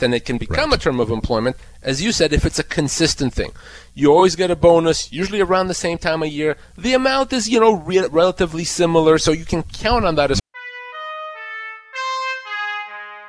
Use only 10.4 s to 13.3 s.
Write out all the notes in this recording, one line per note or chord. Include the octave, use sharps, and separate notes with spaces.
B4
D#5
A4
C5
G#4
G#3